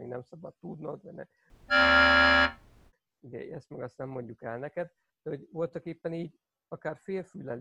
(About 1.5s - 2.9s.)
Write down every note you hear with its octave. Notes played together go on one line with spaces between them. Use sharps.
D#2 C4 D5 F6 G#6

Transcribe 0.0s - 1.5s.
még nem szabad tudnod, vagy ne,